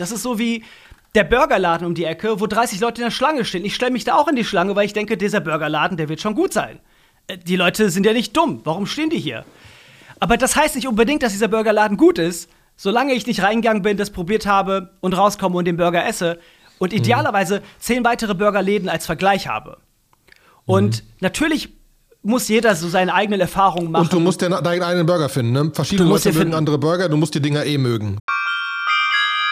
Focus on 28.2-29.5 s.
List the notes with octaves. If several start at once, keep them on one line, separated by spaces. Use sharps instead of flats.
C#6 D6 F6 G6 D7
C#6 F6 G7
D#6 F6 G6 C7 D7 G7
F6 G#6 C7 F#7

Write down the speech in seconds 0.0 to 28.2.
Das ist so wie der Burgerladen um die Ecke, wo 30 Leute in der Schlange stehen. Ich stelle mich da auch in die Schlange, weil ich denke, dieser Burgerladen, der wird schon gut sein. Äh, die Leute sind ja nicht dumm. Warum stehen die hier? Aber das heißt nicht unbedingt, dass dieser Burgerladen gut ist, solange ich nicht reingegangen bin, das probiert habe und rauskomme und den Burger esse und mhm. idealerweise mhm. zehn weitere Burgerläden als Vergleich habe. Und mhm. natürlich muss jeder so seine eigenen Erfahrungen machen. Und du musst deinen eigenen Burger finden. Ne? Verschiedene Leute mögen finden. andere Burger, du musst die Dinger eh mögen.